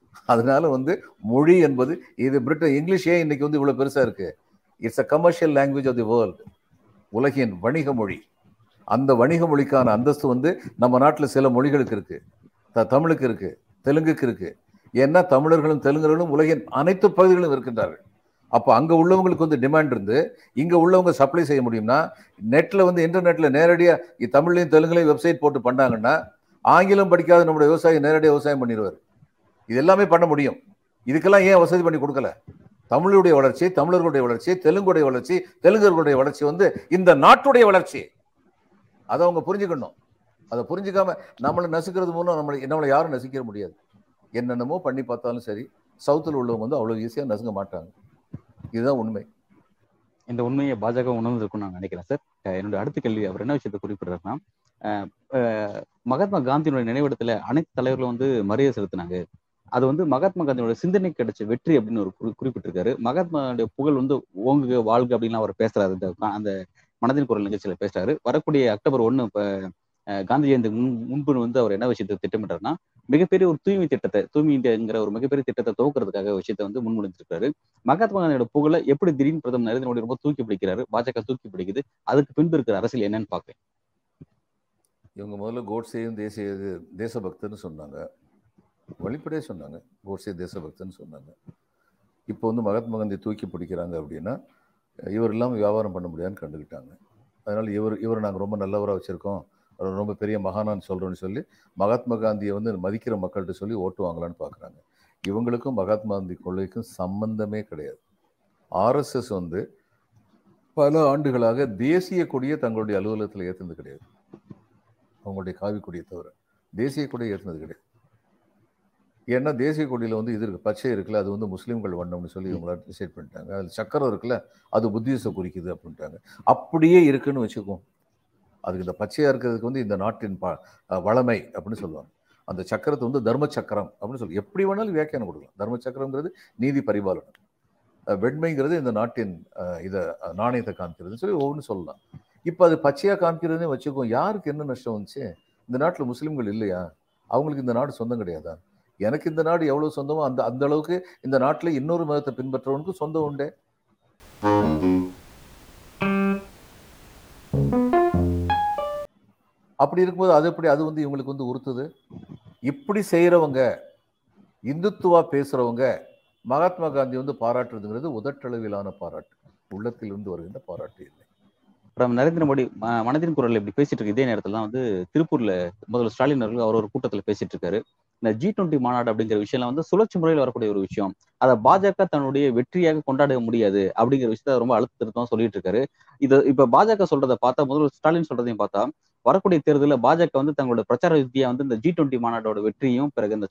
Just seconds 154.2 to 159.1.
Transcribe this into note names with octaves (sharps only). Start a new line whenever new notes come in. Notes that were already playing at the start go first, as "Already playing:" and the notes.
G#2
D#2
F#2
G3
C#2
B3
F4
F2
G#5
D5